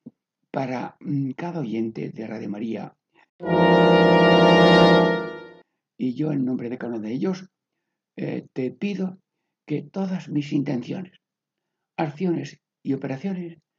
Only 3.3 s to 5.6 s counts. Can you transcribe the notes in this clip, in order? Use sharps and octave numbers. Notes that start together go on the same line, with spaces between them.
G#1 F2 E3 F3 D4 A#4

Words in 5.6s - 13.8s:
y yo en nombre de cada uno de ellos, eh, te pido que todas mis intenciones, acciones y operaciones